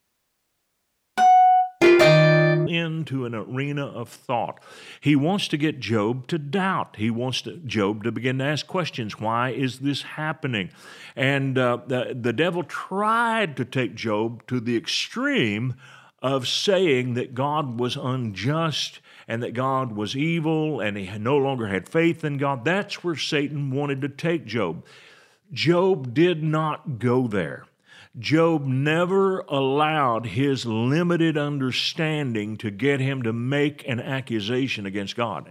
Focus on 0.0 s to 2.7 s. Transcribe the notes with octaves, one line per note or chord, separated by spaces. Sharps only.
F#5
F4 G4 B4 F5
D#3 D5 D#5 F5 G5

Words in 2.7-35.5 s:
into an arena of thought. He wants to get Job to doubt. He wants to, Job to begin to ask questions. Why is this happening? And uh, the, the devil tried to take Job to the extreme of saying that God was unjust and that God was evil and he no longer had faith in God. That's where Satan wanted to take Job. Job did not go there. Job never allowed his limited understanding to get him to make an accusation against God.